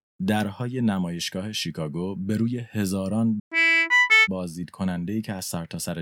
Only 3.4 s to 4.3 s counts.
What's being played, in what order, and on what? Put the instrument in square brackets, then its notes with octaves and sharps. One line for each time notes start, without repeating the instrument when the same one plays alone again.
[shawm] E4
B5
A4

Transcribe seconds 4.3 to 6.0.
بازدید کننده که از سرتاسر سر